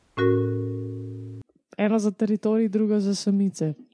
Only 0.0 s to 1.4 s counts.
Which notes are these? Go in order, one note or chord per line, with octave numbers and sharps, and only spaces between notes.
A2 C#4 F#4 A#4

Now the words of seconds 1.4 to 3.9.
eno za teritorij, drugo za samice.